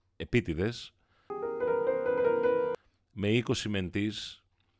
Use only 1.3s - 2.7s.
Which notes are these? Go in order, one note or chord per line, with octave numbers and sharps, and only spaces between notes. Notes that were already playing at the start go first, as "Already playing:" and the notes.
Already playing: G4 G#4
A#4
B4
A#4
C5
B4
B4
A#4
B4